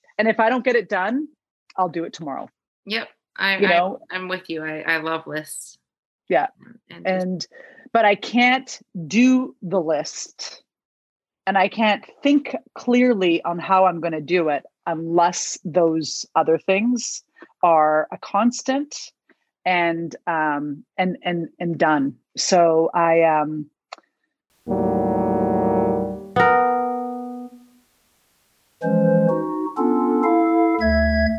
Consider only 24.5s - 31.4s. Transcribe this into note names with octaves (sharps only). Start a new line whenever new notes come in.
D#2 A2 F#3 G3 A#3
B3 A#4
E3 F3 G#3 C#4 C5
D#4 F#4
B3 C#4 D4 F4 A4
E4 A4 F5
D2 E5 G#6